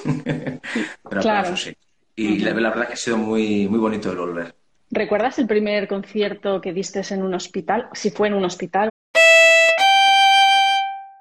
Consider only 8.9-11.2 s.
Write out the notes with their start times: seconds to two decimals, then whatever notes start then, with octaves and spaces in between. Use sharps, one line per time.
9.15 E5
9.80 G5